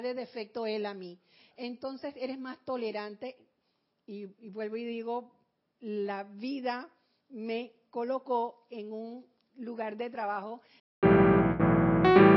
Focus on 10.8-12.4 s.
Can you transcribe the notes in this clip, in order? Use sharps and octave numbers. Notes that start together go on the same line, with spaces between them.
B1 A2 E3 G3 G4
B1 A2 E3
F#4
A2 E3 G3 G4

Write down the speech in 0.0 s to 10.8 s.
de defecto él a mí. Entonces eres más tolerante y, y vuelvo y digo, la vida me colocó en un lugar de trabajo